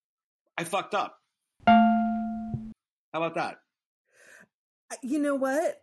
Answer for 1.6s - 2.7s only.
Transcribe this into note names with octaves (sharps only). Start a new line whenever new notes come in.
A3 F5